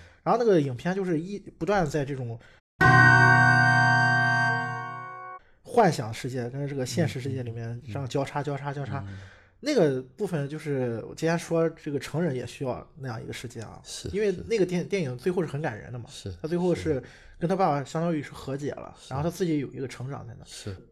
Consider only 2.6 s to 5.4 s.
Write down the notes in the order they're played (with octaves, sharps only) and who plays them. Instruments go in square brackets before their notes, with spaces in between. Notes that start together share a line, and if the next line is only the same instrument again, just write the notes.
[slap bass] B2 D#3 [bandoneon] A#3 A#5 G6 [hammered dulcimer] F#4 C5